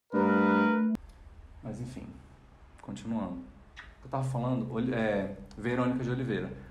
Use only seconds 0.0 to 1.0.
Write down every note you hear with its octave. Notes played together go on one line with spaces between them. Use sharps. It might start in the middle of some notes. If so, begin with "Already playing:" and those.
G2 A3 A#4 B4